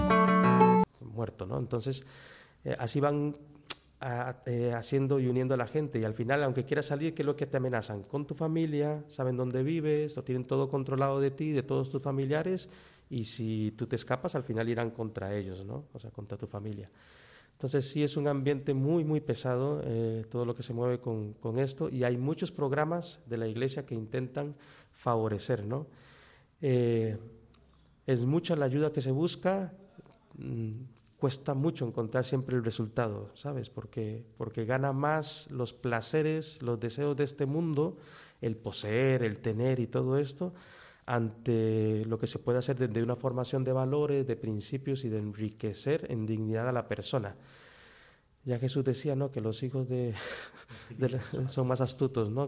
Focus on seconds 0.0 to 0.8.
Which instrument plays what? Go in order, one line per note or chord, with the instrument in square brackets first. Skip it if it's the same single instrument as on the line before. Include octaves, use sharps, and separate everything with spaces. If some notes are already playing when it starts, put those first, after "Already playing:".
Already playing: [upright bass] F#3 [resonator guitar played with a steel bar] D4
[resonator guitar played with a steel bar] A3
A3
B2
A4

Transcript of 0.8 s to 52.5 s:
muerto, ¿no? Entonces, eh, así van a, eh, haciendo y uniendo a la gente y al final, aunque quieras salir, ¿qué es lo que te amenazan? Con tu familia, saben dónde vives, lo tienen todo controlado de ti, de todos tus familiares y si tú te escapas, al final irán contra ellos, ¿no? O sea, contra tu familia. Entonces sí es un ambiente muy, muy pesado eh, todo lo que se mueve con, con, esto y hay muchos programas de la Iglesia que intentan favorecer, ¿no? Eh, es mucha la ayuda que se busca, mmm, cuesta mucho encontrar siempre el resultado, ¿sabes? Porque, porque gana más los placeres, los deseos de este mundo, el poseer, el tener y todo esto, ante lo que se puede hacer desde una formación de valores, de principios y de enriquecer en dignidad a la persona. Ya Jesús decía ¿no? que los hijos de, son más astutos ¿no?